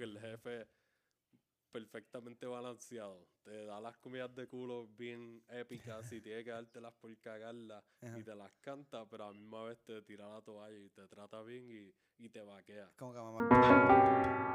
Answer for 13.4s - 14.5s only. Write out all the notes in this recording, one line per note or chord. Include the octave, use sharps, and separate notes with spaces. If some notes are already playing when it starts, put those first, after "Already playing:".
Already playing: A#3
B2
C#4
G4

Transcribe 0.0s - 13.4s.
el jefe perfectamente balanceado. Te da las comidas de culo bien épicas y tiene que dártelas por cagarlas y te las canta, pero a la misma vez te tira la toalla y te trata bien y, y te vaquea. Como que mamá